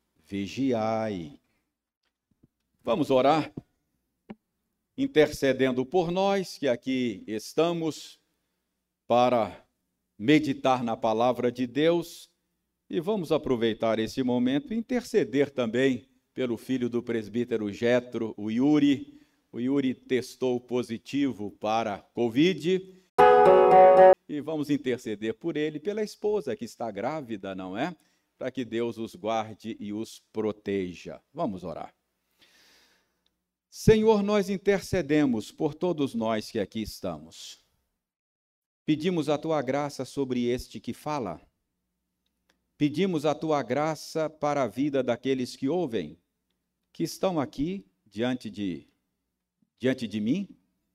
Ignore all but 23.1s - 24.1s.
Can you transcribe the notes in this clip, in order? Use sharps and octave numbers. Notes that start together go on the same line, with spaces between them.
B3 G#4
F#3
F#3
F#3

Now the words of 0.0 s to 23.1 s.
vigiai. Vamos orar, intercedendo por nós que aqui estamos para meditar na palavra de Deus e vamos aproveitar esse momento e interceder também pelo filho do presbítero Jetro, o Yuri. O Yuri testou positivo para Covid